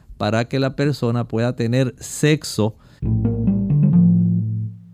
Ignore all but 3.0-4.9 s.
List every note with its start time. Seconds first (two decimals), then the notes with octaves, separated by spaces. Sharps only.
3.02 A#1 A2
3.25 A#3
3.47 G3
3.70 D3
3.83 G3
3.93 A2 F3